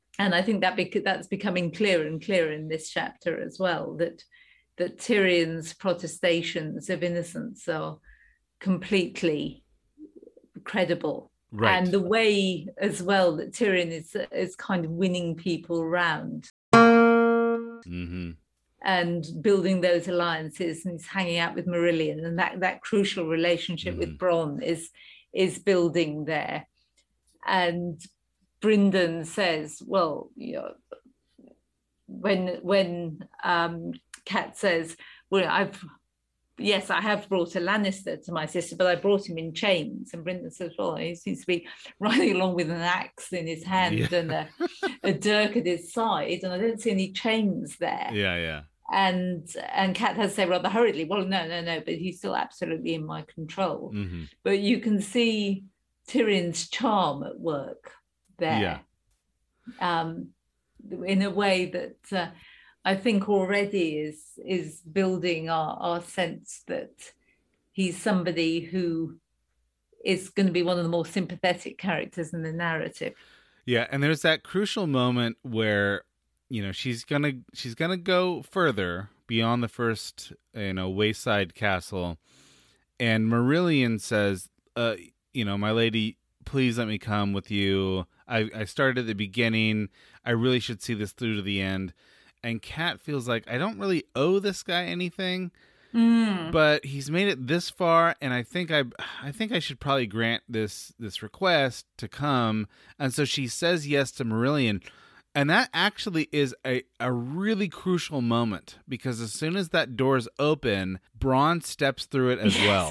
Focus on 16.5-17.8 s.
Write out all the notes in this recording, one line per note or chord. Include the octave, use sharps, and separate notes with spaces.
A#3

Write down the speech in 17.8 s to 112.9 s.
Mm-hmm. And building those alliances, and he's hanging out with Marillion, and that that crucial relationship mm-hmm. with Bronn is is building there. And Brynden says, well, you know, when when um, Cat says, well, I've yes, I have brought a Lannister to my sister, but I brought him in chains. And Brynden says, well, he seems to be riding along with an axe in his hand yeah. and a, a dirk at his side, and I don't see any chains there. Yeah, yeah. And and Cat has to say rather hurriedly, well, no, no, no, but he's still absolutely in my control. Mm-hmm. But you can see Tyrion's charm at work there. Yeah. Um, in a way that uh, I think already is is building our, our sense that he's somebody who is going to be one of the more sympathetic characters in the narrative. Yeah, and there's that crucial moment where you know she's gonna she's gonna go further beyond the first you know wayside castle, and Marillion says, uh, you know, my lady, please let me come with you. I, I started at the beginning. I really should see this through to the end. And Cat feels like I don't really owe this guy anything. Mm. But he's made it this far, and I think I, I think I should probably grant this this request to come. And so she says yes to Marillion, and that actually is a, a really crucial moment because as soon as that door's open, Bronn steps through it as well.